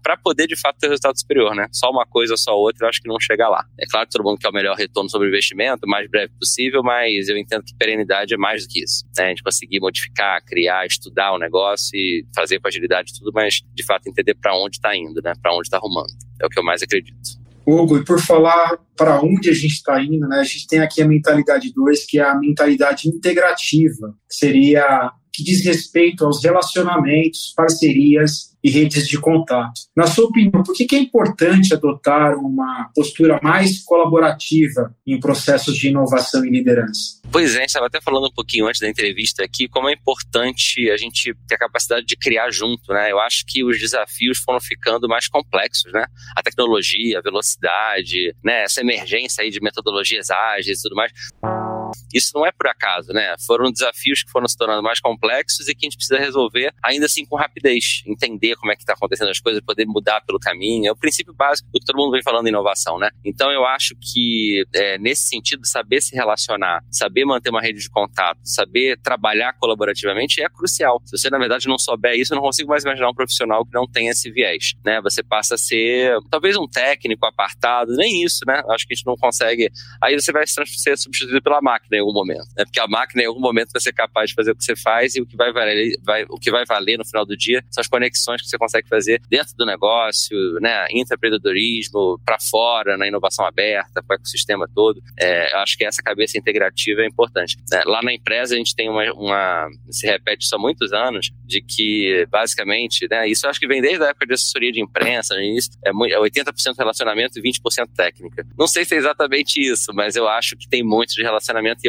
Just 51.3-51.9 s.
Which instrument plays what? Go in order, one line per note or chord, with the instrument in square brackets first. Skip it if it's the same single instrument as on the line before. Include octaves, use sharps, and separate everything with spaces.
[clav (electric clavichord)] A2 F#3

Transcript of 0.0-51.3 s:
para poder, de fato, ter resultado superior, né? Só uma coisa, só outra, eu acho que não chega lá. É claro que todo mundo quer o melhor retorno sobre o investimento, o mais breve possível, mas eu entendo que perenidade é mais do que isso. Né? A gente conseguir modificar, criar, estudar o negócio e fazer com agilidade tudo, mas, de fato, entender para onde está indo, né? Para onde está arrumando. É o que eu mais acredito. Hugo, e por falar para onde a gente está indo, né, a gente tem aqui a mentalidade 2, que é a mentalidade integrativa, que seria que diz respeito aos relacionamentos, parcerias e redes de contato. Na sua opinião, por que é importante adotar uma postura mais colaborativa em processos de inovação e liderança? Pois é, a gente estava até falando um pouquinho antes da entrevista aqui, como é importante a gente ter a capacidade de criar junto, né? Eu acho que os desafios foram ficando mais complexos, né? A tecnologia, a velocidade, né? Essa emergência aí de metodologias ágeis e tudo mais,